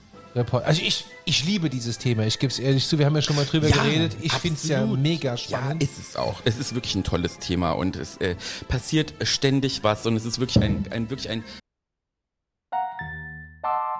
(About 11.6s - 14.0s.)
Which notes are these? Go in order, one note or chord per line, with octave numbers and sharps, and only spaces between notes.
F5 F#5 A#5
D#2 A6
D#5 F#5 A5 C6 D6 E6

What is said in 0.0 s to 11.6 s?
Report- Also ich, ich liebe dieses Thema, ich gebe es ehrlich zu, wir haben ja schon mal drüber Ja, geredet. Ich finde es ja mega Ja, spannend. ist es auch. Es ist wirklich ein tolles Thema und es äh, passiert ständig was und es ist wirklich ein, ein wirklich ein